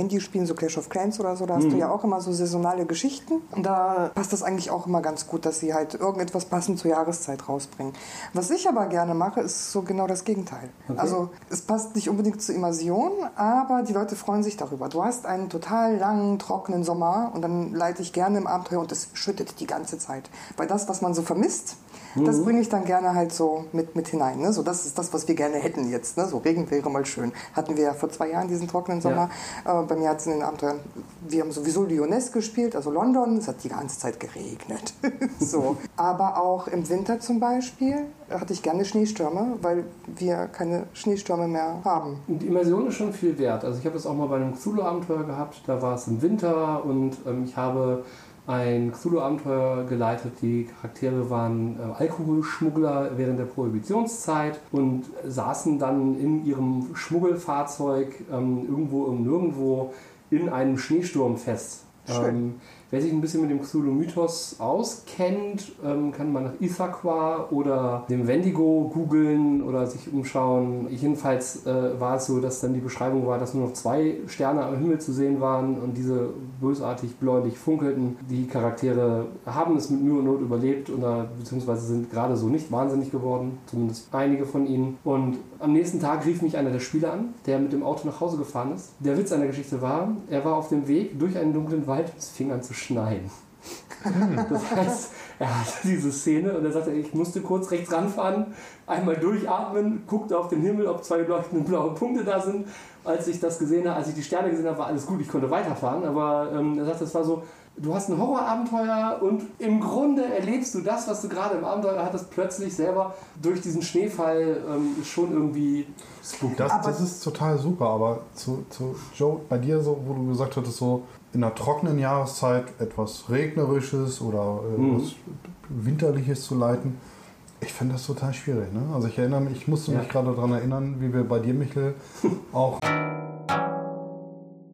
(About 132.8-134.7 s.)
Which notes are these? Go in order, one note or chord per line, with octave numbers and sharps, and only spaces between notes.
D#3 F#3 B3 D4 E4 A#4
E3 F#3 G3 C#4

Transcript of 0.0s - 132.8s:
Handy spielen, so Clash of Clans oder so, da hast du ja auch immer so saisonale Geschichten. Und da passt das eigentlich auch immer ganz gut, dass sie halt irgendetwas passend zur Jahreszeit rausbringen. Was ich aber gerne mache, ist so genau das Gegenteil. Also es passt nicht unbedingt zur Immersion, aber die Leute freuen sich darüber. Du hast einen total langen, trockenen Sommer und dann leite ich gerne im Abenteuer und es schüttet die ganze Zeit. Weil das, was man so vermisst, Das bringe ich dann gerne halt so mit, mit hinein. Ne? So, das ist das, was wir gerne hätten jetzt. Ne? So Regen wäre mal schön. Hatten wir ja vor zwei Jahren diesen trockenen Sommer. Äh, bei mir hat es in den Abenteuern, wir haben sowieso Lyonesse gespielt, also London. Es hat die ganze Zeit geregnet. so. Aber auch im Winter zum Beispiel hatte ich gerne Schneestürme, weil wir keine Schneestürme mehr haben. Die Immersion ist schon viel wert. Also ich habe es auch mal bei einem Cthulhu-Abenteuer gehabt, da war es im Winter und ähm, ich habe ein Cthulhu-Abenteuer geleitet. Die Charaktere waren äh, Alkoholschmuggler während der Prohibitionszeit und saßen dann in ihrem Schmuggelfahrzeug ähm, irgendwo im Nirgendwo in einem Schneesturm fest. Ähm, wer sich ein bisschen mit dem Cthulhu-Mythos auskennt, ähm, kann mal nach Ithaqua oder dem Wendigo googeln oder sich umschauen. Jedenfalls äh, war es so, dass dann die Beschreibung war, dass nur noch zwei Sterne am Himmel zu sehen waren und diese bösartig bläulich funkelten. Die Charaktere haben es mit Mühe und Not überlebt oder beziehungsweise sind gerade so nicht wahnsinnig geworden, zumindest einige von ihnen. Und am nächsten Tag rief mich einer der Spieler an, der mit dem Auto nach Hause gefahren ist. Der Witz an der Geschichte war, er war auf dem Weg durch einen dunklen Wald es fing an zu schneien. Das heißt, er hatte diese Szene und er sagte, ich musste kurz rechts ranfahren, einmal durchatmen, guckte auf den Himmel, ob zwei leuchtende blaue Punkte da sind. Als ich das gesehen habe, als ich die Sterne gesehen habe, war alles gut, ich konnte weiterfahren. Aber ähm, er sagte, es war so, du hast ein Horrorabenteuer und im Grunde erlebst du das, was du gerade im Abenteuer hattest, plötzlich selber durch diesen Schneefall ähm, schon irgendwie spooky. Das, das ist total super, aber zu, zu Joe, bei dir so, wo du gesagt hattest, so in einer trockenen Jahreszeit etwas Regnerisches oder äh, Mhm. was Winterliches zu leiten, ich finde das total schwierig. Ne? Also ich erinnere mich, ich musste Ja. mich gerade daran erinnern, wie wir bei dir, Michel, auch